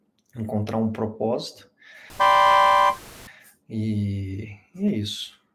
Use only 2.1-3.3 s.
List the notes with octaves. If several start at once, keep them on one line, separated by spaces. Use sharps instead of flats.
D5 G5 B5 C6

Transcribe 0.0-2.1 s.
encontrar um propósito.